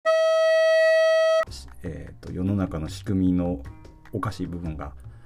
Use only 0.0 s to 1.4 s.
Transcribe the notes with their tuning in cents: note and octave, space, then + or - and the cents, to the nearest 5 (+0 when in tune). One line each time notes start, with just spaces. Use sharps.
E5 -40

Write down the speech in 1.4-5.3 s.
えーと、世の中の仕組みのおかしい部分が